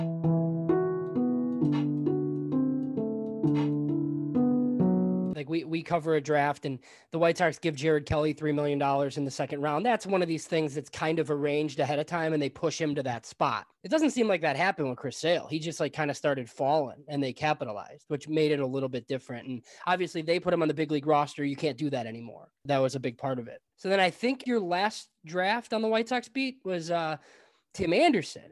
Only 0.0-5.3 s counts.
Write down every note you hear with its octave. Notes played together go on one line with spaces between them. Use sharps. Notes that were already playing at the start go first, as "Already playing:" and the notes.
Already playing: E3
E3
F#4
B3
D3
F#4
C4
A3
D3
E4
B3
F#3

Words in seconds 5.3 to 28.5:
Like we we cover a draft and the White Sox give Jared Kelley three million dollars in the second round. That's one of these things that's kind of arranged ahead of time, and they push him to that spot. It doesn't seem like that happened with Chris Sale. He just like kind of started falling, and they capitalized, which made it a little bit different. And obviously, they put him on the big league roster. You can't do that anymore. That was a big part of it. So then I think your last draft on the White Sox beat was uh Tim Anderson.